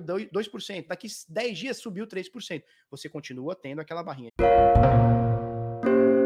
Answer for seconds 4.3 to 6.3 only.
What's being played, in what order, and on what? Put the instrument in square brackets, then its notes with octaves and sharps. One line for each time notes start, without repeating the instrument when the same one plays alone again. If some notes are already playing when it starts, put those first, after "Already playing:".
[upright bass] F2 [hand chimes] F4 A#4 C#5 F5
[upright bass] G2
A#2
C3
A#2
[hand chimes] A#3 C#4 G4 C5